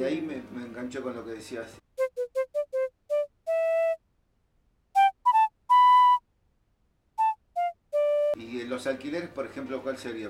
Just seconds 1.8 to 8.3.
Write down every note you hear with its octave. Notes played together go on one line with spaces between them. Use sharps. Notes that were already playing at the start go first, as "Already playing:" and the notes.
C5
B4
C5
D5
C5
D5
E5
G5
B5
A5
B5
A5
F5
D5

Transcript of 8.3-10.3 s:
¿Y los alquileres, por ejemplo, cuál sería?